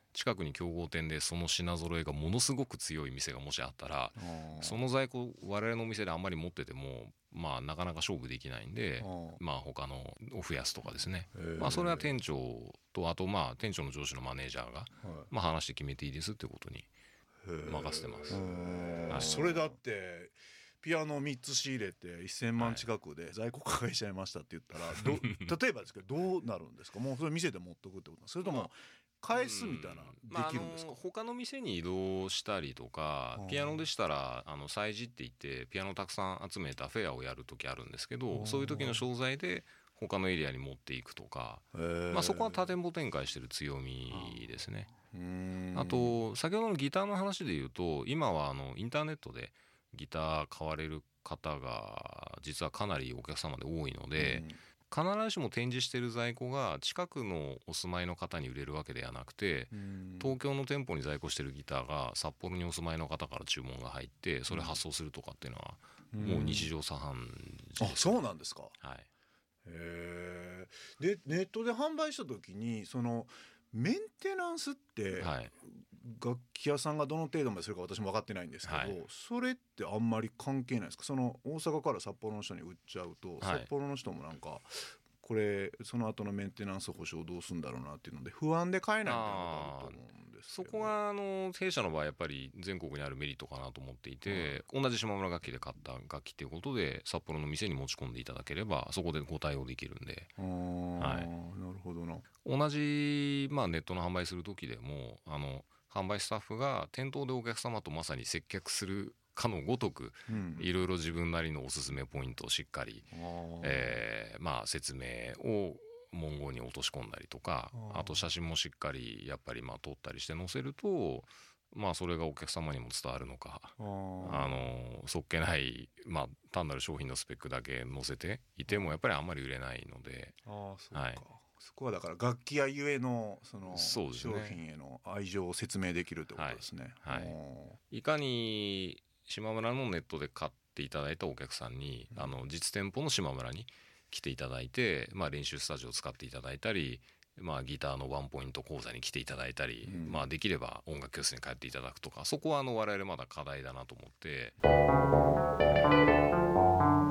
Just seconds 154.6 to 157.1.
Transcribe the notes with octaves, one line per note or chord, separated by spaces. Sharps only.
D2 B4
C#3
D2
F#3
D2 D5
D5
D3
B4
D2 A4
F3
F#2
D3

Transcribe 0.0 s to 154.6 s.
近くに競合店でその品揃えがものすごく強い店がもしあったらその在庫我々のお店であんまり持っててもまあなかなか勝負できないんであまあ他のを増やすとかですね。まあそれは店長とあとまあ店長の上司のマネージャーがはい。まあ話して決めていいですってことに任せてます。うん。それだって ピアノ3つ仕入れて1,000万近くで在庫抱えちゃいましたって言ったら、ど 例えばですけどどうなるんですか？もうそれ店で持っとくってことそれとも返すみたいなできるんですか、他の店に移動したりとかうん。ピアノでしたらあの催事って言ってピアノたくさん集めたフェアをやる時あるんですけうん。どそういう時の商材で他のエリアに持っていくとか、まあ、そこは多店舗展開してる強みですね。うん。あと先ほどのギターの話で言うと今はあのインターネットでギター買われる方が実はかなりお客様で多いので、必ずしも展示してる在庫が近くのお住まいの方に売れるわけではなくてうん。東京の店舗に在庫してるギターが札幌にお住まいの方から注文が入ってそれ発送するとかっていうのはもう日常茶飯事あです、そうなんですか。はい、へえでネットで販売した時にそのメンテナンスって、はい、楽器屋さんがどの程度までするか私も分かってないんですけど、はい。それってあんまり関係ないですか？その大阪から札幌の人に売っちゃうと、はい。札幌の人もなんかこれその後のメンテナンス保証どうするんだろうなっていうので不安で買えないみたいなことあると思うんですけど。そこはあの弊社の場合やっぱり全国にあるメリットかなと思っていて、同じ島村楽器で買った楽器っていうことで札幌の店に持ち込んでいただければそこでご対応できるんで。はい。なるほどな。同じ、まあ、ネットの販売する時でもあの販売スタッフが店頭でお客様とまさに接客するかのごとくうん。いろいろ自分なりのおすすめポイントをしっかり、えーまあ、説明を文言に落とし込んだりとかあと写真もしっかりやっぱりまあ撮ったりして載せるとまあそれがお客様にも伝わるのかあのそっけない、まあ、単なる商品のスペックだけ載せていてもやっぱりあんまり売れないのであーそうか、はい。そこはだから楽器屋ゆえのその商品への愛情を説明できるってことですね。はい。はい。おいかに島村のネットで買っていただいたお客さんに、あの実店舗の島村に来ていただいて、まあ、練習スタジオを使っていただいたり、まあ、ギターのワンポイント講座に来ていただいたり、うん。まあ、できれば音楽教室に帰っていただくとかそこはあの我々まだ課題だなと思って。